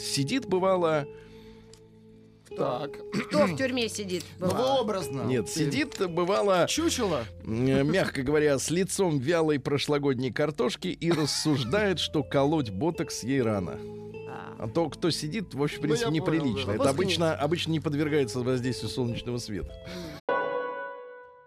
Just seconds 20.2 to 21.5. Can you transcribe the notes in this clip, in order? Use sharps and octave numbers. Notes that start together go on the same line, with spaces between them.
B4 C#5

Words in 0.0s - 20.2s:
Сидит, бывало... Так, Кто в тюрьме сидит? бывало? новообразно. Нет, Ты- сидит, бывало... Чучело? э, мягко говоря, с лицом вялой прошлогодней картошки и рассуждает, что колоть ботокс ей рано. А. А то, кто сидит, в общем, в Ну, принципе, понял, неприлично. да. Это обычно, обычно не подвергается воздействию солнечного света.